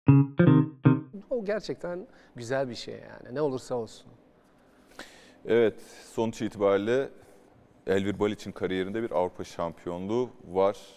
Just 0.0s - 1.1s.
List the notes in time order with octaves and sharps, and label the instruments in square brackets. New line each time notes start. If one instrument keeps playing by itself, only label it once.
[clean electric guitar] C#3
F3
C3 D#3
C3 D#3